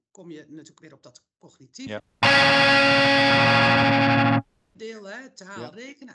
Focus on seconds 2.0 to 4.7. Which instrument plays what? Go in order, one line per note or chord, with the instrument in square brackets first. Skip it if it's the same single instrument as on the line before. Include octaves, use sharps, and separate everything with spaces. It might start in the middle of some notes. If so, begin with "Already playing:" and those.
[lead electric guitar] A#2 C#4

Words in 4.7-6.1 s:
deel, hè? taal, rekenen,